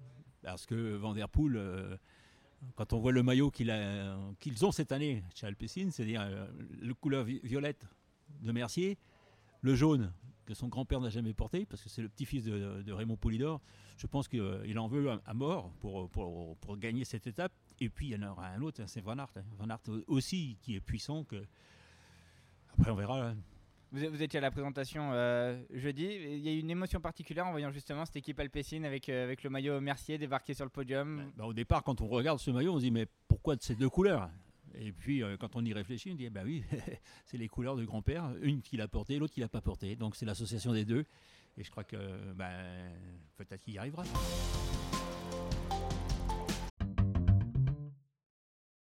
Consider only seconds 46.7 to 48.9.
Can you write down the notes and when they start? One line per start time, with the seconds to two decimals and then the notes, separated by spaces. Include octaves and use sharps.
46.80 G2
46.98 G2
47.15 F2
47.28 G2
47.41 A#2
47.55 C3
47.67 D3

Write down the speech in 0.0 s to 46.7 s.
Parce que Van Der Poel, euh, quand on voit le maillot qu'ils ont cette année chez Alpecin, c'est-à-dire euh, le couleur vi- violette de Mercier, le jaune que son grand-père n'a jamais porté, parce que c'est le petit-fils de, Raymond Poulidor, je pense qu'il en veut à, mort pour, pour, pour gagner cette étape. Et puis il y en aura un autre, hein, c'est Van Aert. hein. Van Aert aussi qui est puissant. Que... Après on verra. hein. Vous, étiez à la présentation euh, jeudi. Il y a eu une émotion particulière en voyant justement cette équipe alpécine avec, euh, avec le maillot Mercier débarqué sur le podium. Bah, au départ, quand on regarde ce maillot, on se dit mais pourquoi ces deux couleurs? Et puis euh, quand on y réfléchit, on dit bah oui, c'est les couleurs de grand-père, une qu'il a portée, l'autre qu'il n'a pas portée. Donc c'est l'association des deux. Et je crois que bah, peut-être qu'il y arrivera.